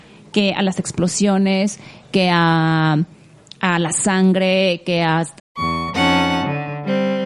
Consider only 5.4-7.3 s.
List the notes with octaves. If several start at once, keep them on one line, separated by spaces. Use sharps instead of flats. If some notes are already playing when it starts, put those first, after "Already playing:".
E2 C#6
F2 C#4 D#4 F#5 A5
D3
G3 C4